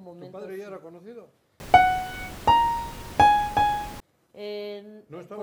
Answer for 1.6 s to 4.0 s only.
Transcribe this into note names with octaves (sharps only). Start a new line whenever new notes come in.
F#5
A#5
G#5
G#5